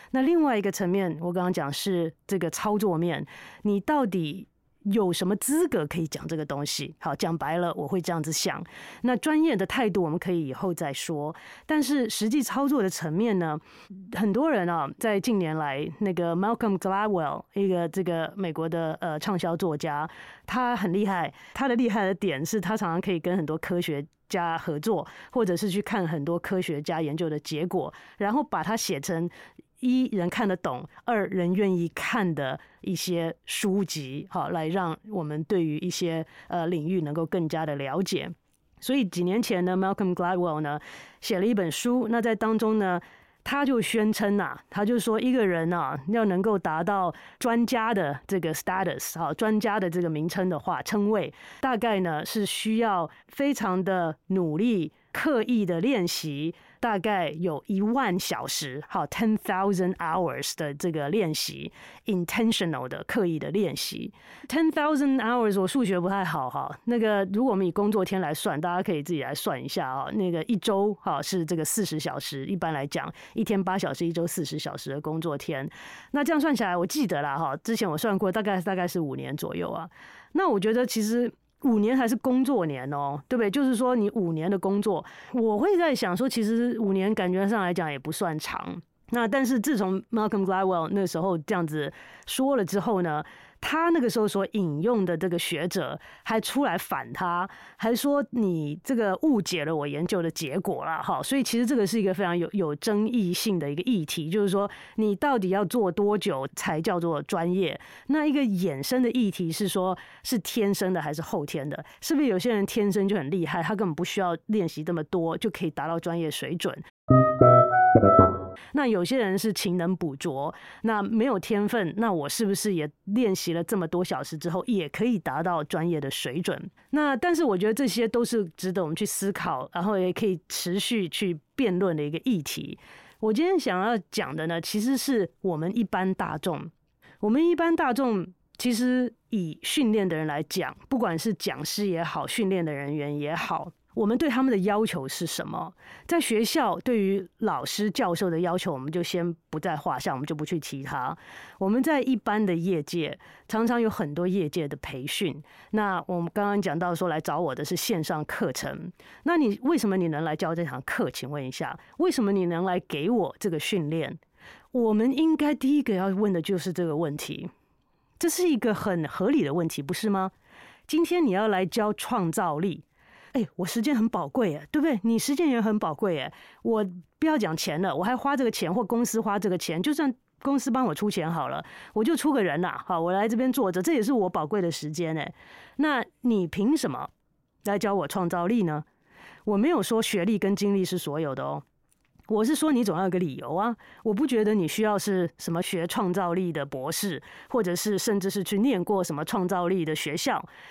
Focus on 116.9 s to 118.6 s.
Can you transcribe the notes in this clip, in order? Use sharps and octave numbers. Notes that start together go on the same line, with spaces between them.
C3 D#5
B2 E5
F#5
A2
G2 E5
F#2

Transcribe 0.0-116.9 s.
那另外一个层面，我刚刚讲是这个操作面，你到底有什么资格可以讲这个东西？好，讲白了，我会这样子想。那专业的态度，我们可以以后再说。但是实际操作的层面呢，很多人啊，在近年来，那个 Malcolm Gladwell，一个这个美国的呃畅销作家，他很厉害。他的厉害的点是他常常可以跟很多科学家合作，或者是去看很多科学家研究的结果，然后把它写成。一人看得懂，二人愿意看的一些书籍，好，来让我们对于一些呃领域能够更加的了解。所以几年前呢，Malcolm Gladwell 呢 写了一本书，那在当中呢，他就宣称呐，他就说一个人呐要能够达到专家的这个 status，好，专家的这个名称的话，称谓大概呢是需要非常的努力。刻意的练习大概有一万小时，好，ten thousand hours 的这个练习，intentional 的刻意的练习，ten thousand hours 我数学不太好哈，那个如果我们以工作天来算，大家可以自己来算一下啊，那个一周哈是这个四十小时，一般来讲一天八小时，一周四十小时的工作天，那这样算起来，我记得了哈，之前我算过，大概大概是五年左右啊，那我觉得其实。五年还是工作年哦，对不对？就是说你五年的工作，我会在想说，其实五年感觉上来讲也不算长。那但是自从 Malcolm Gladwell 那时候这样子 说了之后呢，他那个时候所引用的这个学者还出来反他，还说你这个误解了我研究的结果了，哈，所以其实这个是一个非常有有争议性的一个议题，就是说你到底要做多久才叫做专业？那一个衍生的议题是说，是天生的还是后天的？是不是有些人天生就很厉害，他根本不需要练习这么多就可以达到专业水准？